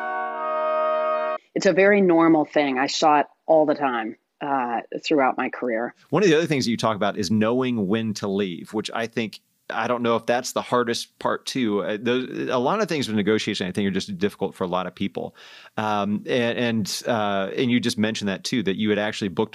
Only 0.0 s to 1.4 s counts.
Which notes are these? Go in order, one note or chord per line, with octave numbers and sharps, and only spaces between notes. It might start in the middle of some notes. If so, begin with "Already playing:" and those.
Already playing: A#3 D#4 F#4 F#5
D#5